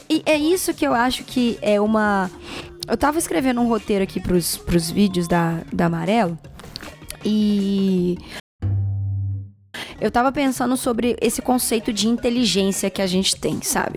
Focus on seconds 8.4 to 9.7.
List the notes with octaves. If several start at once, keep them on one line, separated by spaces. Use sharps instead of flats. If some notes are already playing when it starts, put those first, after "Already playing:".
G2 C#3